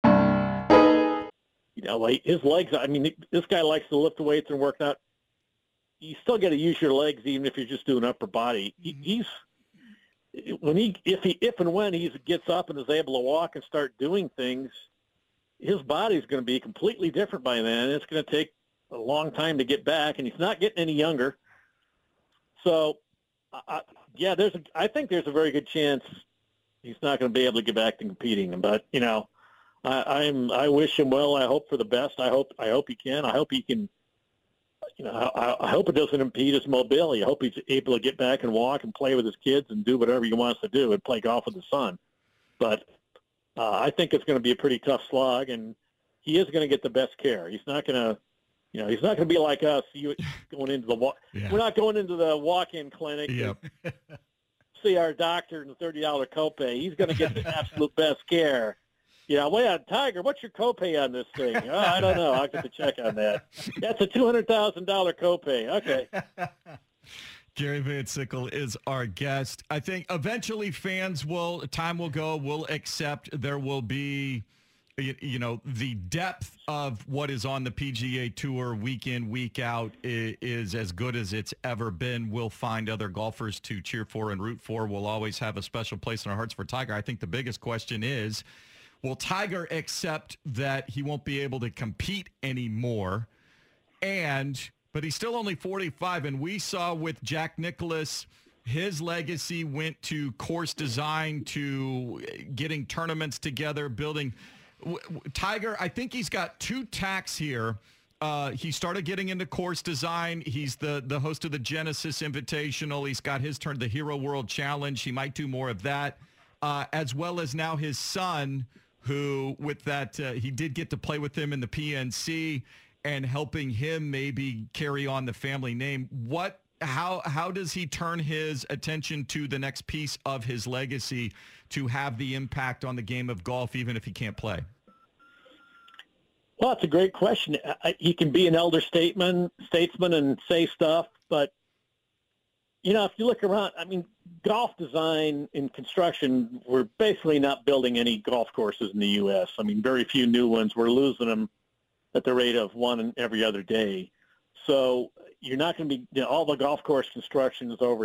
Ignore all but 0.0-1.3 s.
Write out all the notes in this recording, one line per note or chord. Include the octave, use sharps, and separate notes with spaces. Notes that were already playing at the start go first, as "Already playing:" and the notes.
C2 G2
D#4 G#4 A4 B4 D#5